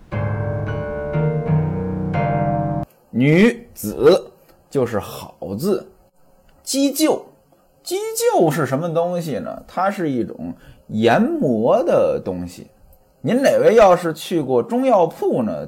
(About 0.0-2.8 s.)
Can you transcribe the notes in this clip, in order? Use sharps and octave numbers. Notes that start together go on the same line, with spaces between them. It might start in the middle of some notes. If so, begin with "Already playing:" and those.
D#1 G#1 D2 G#2 G#3 C5
D2 F#6
D#3 A#3 F4
B1 F#2 D#3
F#1 G3 D#4 C5 F5